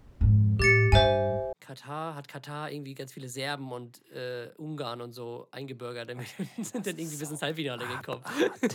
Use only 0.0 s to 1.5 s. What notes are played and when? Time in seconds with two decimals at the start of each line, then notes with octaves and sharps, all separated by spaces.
0.21 F2 G#2
0.59 A2 G4 A6 C#7
0.92 G2 C5 E5 G#5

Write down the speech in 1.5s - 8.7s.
Katar, hat Katar irgendwie ganz viele Serben und äh, Ungarn und so eingebürgert. Damit sind dann irgendwie bis ins Halbfinale gekommen.